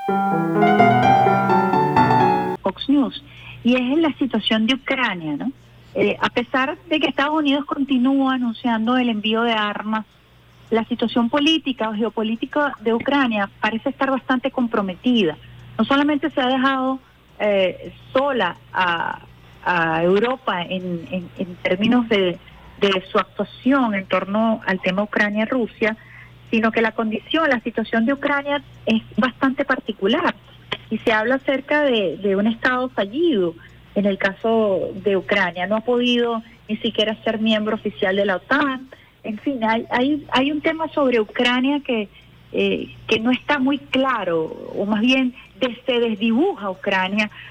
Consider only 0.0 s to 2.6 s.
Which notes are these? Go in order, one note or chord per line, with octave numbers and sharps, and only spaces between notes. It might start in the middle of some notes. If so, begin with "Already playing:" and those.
Already playing: G5
G3
E3
G#3
F5
F#5
B2 F5
F#5
C2 G5
G3
F#3 A5
D3 A5
B1 A5
A5
F#3 G#5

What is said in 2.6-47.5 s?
Fox News, y es en la situación de Ucrania, ¿no? Eh, a pesar de que Estados Unidos continúa anunciando el envío de armas, la situación política o geopolítica de Ucrania parece estar bastante comprometida. No solamente se ha dejado eh, sola a, Europa en, términos de, su actuación en torno al tema Ucrania-Rusia, sino que la condición, la situación de Ucrania es bastante particular. Y se habla acerca de un Estado fallido. En el caso de Ucrania, no ha podido ni siquiera ser miembro oficial de la OTAN. En fin, hay, hay, hay un tema sobre Ucrania que, eh, que no está muy claro, o más bien de- se desdibuja Ucrania